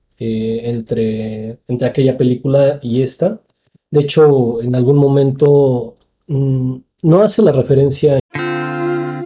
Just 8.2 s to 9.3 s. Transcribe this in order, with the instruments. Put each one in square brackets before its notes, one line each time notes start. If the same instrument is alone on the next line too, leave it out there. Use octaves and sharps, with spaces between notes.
[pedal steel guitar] D3 C4 [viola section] F4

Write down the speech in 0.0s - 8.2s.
eh, entre, entre aquella película y esta. De hecho, en algún momento mm, no hace la referencia